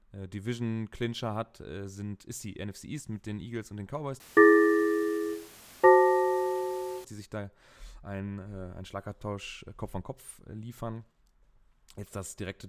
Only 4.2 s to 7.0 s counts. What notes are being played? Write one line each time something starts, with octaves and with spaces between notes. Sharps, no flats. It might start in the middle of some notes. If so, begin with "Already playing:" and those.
E4 G#4 D6 A6 A#6
F#4 C5 A5 D6 A#6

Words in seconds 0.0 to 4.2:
äh, Division-Clincher hat, äh, sind, ist die NFC East mit den Eagles und den Cowboys,